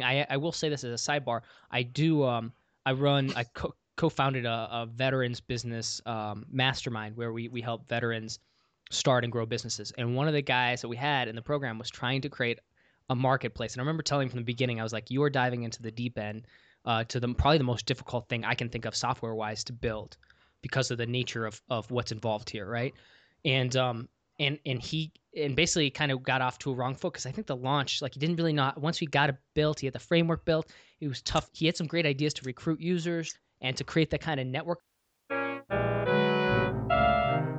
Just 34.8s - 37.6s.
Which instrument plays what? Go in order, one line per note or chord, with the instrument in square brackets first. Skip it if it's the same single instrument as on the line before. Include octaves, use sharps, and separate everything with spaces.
[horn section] A#2 A#3 C#4
[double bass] A#1 [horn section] E3 G3 G#3
[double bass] D3 G#3 [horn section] F#3 B4
[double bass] A1 C3
[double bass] C#2 A2 [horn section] D5 E5 F5
[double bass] C3 D#3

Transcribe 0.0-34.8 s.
I, I will say this as a sidebar. I do. Um, I run. I co- co-founded a, a veterans business um, mastermind where we we help veterans start and grow businesses. And one of the guys that we had in the program was trying to create a marketplace. And I remember telling him from the beginning, I was like, "You are diving into the deep end, uh, to the probably the most difficult thing I can think of software wise to build." because of the nature of, of what's involved here, right? And um and and he and basically kind of got off to a wrong foot because I think the launch, like he didn't really not once we got it built, he had the framework built. It was tough. He had some great ideas to recruit users and to create that kind of network